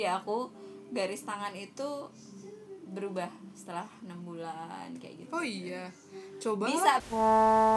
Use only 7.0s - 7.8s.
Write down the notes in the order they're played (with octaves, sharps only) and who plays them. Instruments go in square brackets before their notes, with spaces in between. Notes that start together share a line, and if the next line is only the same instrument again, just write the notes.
[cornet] A3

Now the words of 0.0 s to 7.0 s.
di aku garis tangan itu berubah setelah enam bulan kayak gitu. Oh iya. Coba bisa